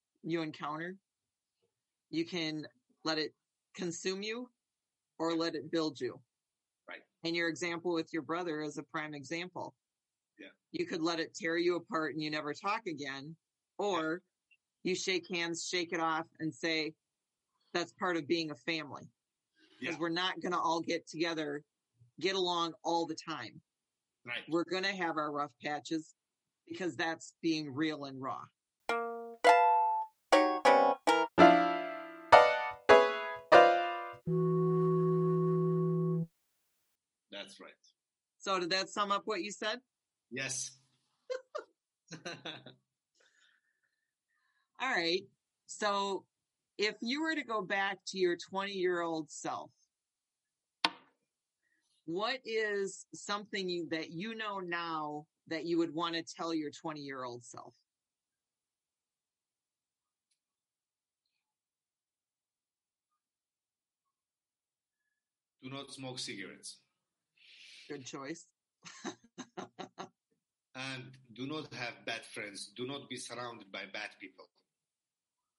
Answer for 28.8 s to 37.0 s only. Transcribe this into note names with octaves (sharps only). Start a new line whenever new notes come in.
A#3
B4 F5 A5
F#3 D#4 G4 C#5
C3 G3 B3 C#4
E3 A#4
F3 D4 E4 F4
B4 D5 D#5 F5 F#5 A5
G#4 B4 C#5 E5
F4 B4 C5 D5 D#5
E3 F#4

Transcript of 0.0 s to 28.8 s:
you encounter, you can let it consume you or let it build you. Right. And your example with your brother is a prime example. Yeah. You could let it tear you apart and you never talk again, or yeah. you shake hands, shake it off, and say, that's part of being a family. Because yeah. we're not going to all get together, get along all the time. Right. We're going to have our rough patches because that's being real and raw.